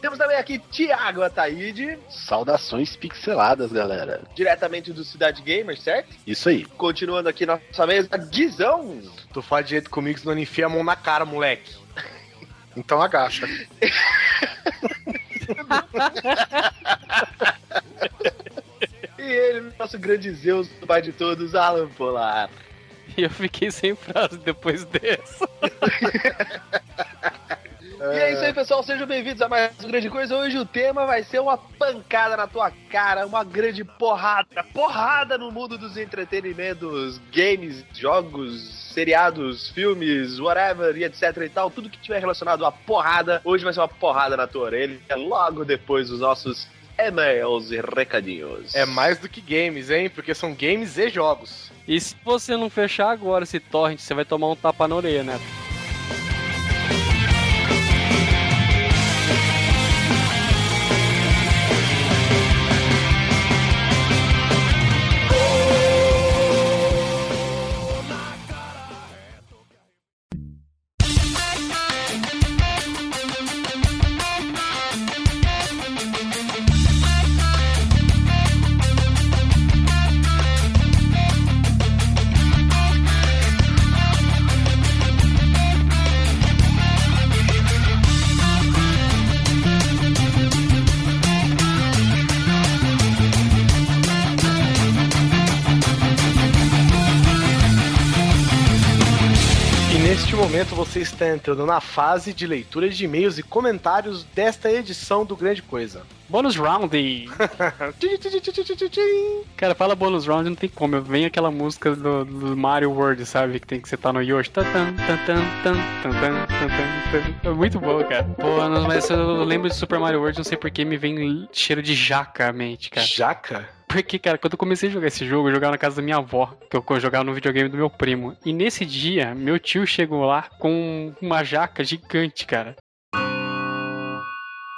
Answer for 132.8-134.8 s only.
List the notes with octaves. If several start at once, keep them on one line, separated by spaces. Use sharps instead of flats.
G2 C3 C#6 D#6 F#6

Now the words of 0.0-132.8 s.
Temos também aqui Thiago Ataíde, Saudações pixeladas, galera. diretamente do Cidade Gamer, certo? Isso aí. Continuando aqui nossa mesa, Guizão. Tu faz direito comigo, senão não enfia a mão na cara, moleque. Então agacha. E ele, nosso grande Zeus, do pai de todos, Alan Polar. E eu fiquei sem frase depois dessa. E é isso aí, pessoal. Sejam bem-vindos a mais uma grande coisa. Hoje o tema vai ser uma pancada na tua cara, uma grande porrada. Porrada no mundo dos entretenimentos, games, jogos, seriados, filmes, whatever, e etc e tal. Tudo que tiver relacionado a porrada, hoje vai ser uma porrada na tua orelha. Logo depois dos nossos e-mails e recadinhos. É mais do que games, hein? Porque são games e jogos. E se você não fechar agora esse torrent, você vai tomar um tapa na orelha, né? Você está entrando na fase de leitura de e-mails e comentários desta edição do Grande Coisa. Bônus round! Cara, fala bônus round, não tem como. Vem aquela música do, do Mario World, sabe? Que tem que você tá no Yoshi. É muito boa, cara. Pô, mas eu lembro de Super Mario World, não sei porque me vem cheiro de jaca à mente, cara. Jaca? Porque, cara, quando eu comecei a jogar esse jogo, eu jogava na casa da minha avó, que eu jogava no videogame do meu primo. E nesse dia, meu tio chegou lá com uma jaca gigante, cara.